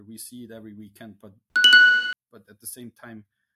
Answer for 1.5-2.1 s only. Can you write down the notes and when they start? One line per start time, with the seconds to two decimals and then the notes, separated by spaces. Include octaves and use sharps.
1.56 F#6
1.64 F#7
1.73 F#6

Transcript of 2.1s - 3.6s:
but at the same time,